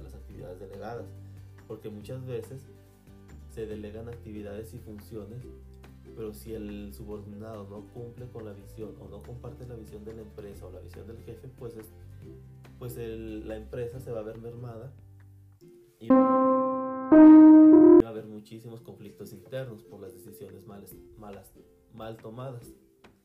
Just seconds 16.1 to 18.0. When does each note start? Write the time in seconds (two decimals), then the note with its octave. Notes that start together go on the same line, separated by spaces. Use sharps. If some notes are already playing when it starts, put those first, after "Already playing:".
Already playing: C4
17.12 D#4
17.72 F4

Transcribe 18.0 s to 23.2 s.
va a haber muchísimos conflictos internos por las decisiones malas, malas, mal tomadas.